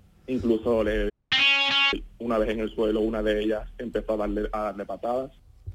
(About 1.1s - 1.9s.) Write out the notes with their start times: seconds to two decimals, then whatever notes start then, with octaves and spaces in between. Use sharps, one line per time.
1.33 C4
1.38 C#4
1.71 C#4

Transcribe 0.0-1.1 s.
Incluso